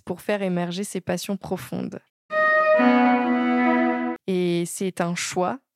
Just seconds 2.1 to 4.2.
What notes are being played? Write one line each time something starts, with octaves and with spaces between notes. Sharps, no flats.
D#5
B3 C#4
B3 E4